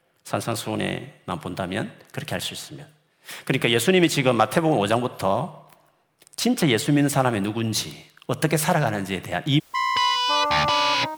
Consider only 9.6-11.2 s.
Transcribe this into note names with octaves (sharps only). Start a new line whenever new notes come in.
B5 C6
B4
D4
D2
C#4 B4
D#4